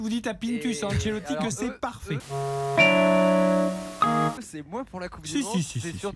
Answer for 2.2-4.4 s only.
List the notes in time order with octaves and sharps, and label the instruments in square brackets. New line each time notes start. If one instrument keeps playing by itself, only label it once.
[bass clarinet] C#3
[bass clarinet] F#3 [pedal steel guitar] D4 E4 [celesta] E5 D7 F7
[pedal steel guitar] D#3 G#4 D#6 [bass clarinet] A#3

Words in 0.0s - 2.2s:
Vous dites à Pintus, Et- à Ancelotti que c'est parfait.